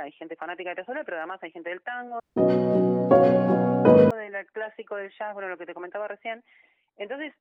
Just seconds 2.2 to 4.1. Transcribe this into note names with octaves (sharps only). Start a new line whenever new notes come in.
B2 F#3 C#4 B4 D#5
B2 F#3 C#4
B2 F#3 C#4 C#5 F5
B2 F#3 C#4
G#2 D#3 A#3 D#4 B4 D#5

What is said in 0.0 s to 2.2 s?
hay gente fanática de Piazzolla, pero además hay gente del tango,